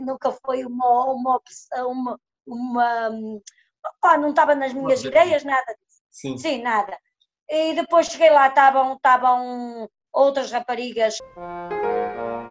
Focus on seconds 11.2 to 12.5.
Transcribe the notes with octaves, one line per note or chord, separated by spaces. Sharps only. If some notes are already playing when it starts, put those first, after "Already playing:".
Already playing: C5
F3
G#4
G#2 A#4
A#2